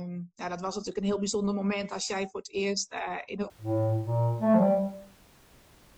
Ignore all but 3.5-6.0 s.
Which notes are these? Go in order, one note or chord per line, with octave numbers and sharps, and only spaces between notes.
A2
A#2
A3
F3
G3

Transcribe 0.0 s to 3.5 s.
ja, dat was natuurlijk een heel bijzonder moment als jij voor het eerst uh, in,